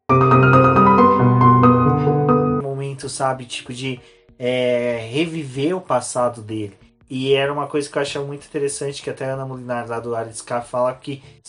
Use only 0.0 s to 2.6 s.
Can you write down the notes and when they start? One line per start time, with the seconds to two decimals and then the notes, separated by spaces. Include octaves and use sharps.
0.09 C3 D6
0.21 D#6
0.31 C3 D#6
0.43 F6
0.53 C4 D#6
0.64 D#6
0.76 G3 D#6
0.86 B5
0.98 B3 C6
1.19 B2
1.41 B2 C6
1.63 B3 D#6
1.85 D3
2.07 D3
2.29 B3 D#6